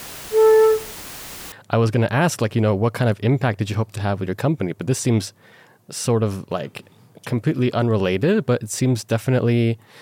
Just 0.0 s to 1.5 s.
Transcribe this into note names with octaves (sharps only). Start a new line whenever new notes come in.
A4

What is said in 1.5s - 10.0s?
I was going to ask, like, you know, what kind of impact did you hope to have with your company? But this seems sort of like completely unrelated, but it seems definitely